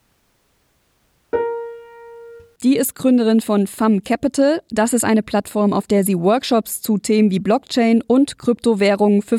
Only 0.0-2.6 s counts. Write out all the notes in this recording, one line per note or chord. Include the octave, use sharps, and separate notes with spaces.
A#4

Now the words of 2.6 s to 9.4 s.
Die ist Gründerin von FAM Capital. Das ist eine Plattform, auf der sie Workshops zu Themen wie Blockchain und Kryptowährungen für